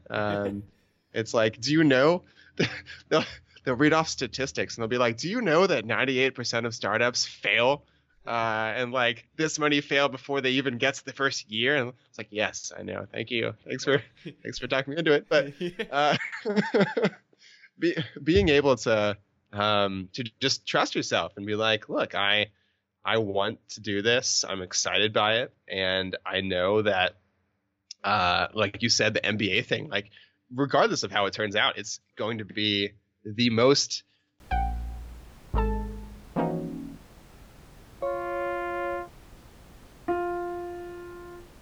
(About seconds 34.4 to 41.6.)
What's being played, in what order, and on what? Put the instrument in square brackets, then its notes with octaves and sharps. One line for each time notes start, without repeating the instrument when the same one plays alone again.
[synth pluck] A#1 F#5 G5
G#1 G#3 A4 A5
E3 F3 A#3 C#4 D#4 F#4
[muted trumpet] F4 [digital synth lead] C#5
[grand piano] F4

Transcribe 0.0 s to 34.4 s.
Um, it's like, do you know? they'll, they'll read off statistics and they'll be like, do you know that 98% of startups fail uh, and like this money fail before they even get to the first year. And it's like, yes, I know. Thank you. Thanks for thanks for talking me into it. But uh, be, being able to um, to just trust yourself and be like, look, I I want to do this. I'm excited by it, and I know that, uh, like you said, the MBA thing, like regardless of how it turns out, it's going to be the most